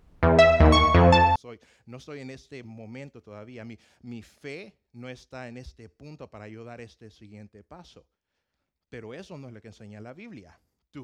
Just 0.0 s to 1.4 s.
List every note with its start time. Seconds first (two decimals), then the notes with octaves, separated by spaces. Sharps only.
0.23 E2
0.39 E5
0.60 D#2
0.72 C#6
0.94 F2
1.12 A5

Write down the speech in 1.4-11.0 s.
soy, no estoy en este momento todavía. Mi, mi fe no está en este punto para yo dar este siguiente paso. Pero eso no es lo que enseña la Biblia. Tú